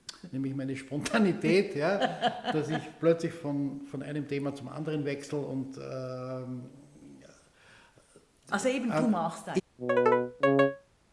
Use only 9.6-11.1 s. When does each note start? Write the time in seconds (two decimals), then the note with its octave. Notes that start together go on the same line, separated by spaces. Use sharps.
9.80 B2
9.89 C#5
9.97 B4
10.06 A4
10.12 B4
10.43 C#3 C#5
10.59 C#5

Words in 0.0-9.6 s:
Nämlich meine Spontanität, ja, dass ich plötzlich von, von einem Thema zum anderen wechsle und ähm, also eben du äh, machst einfach.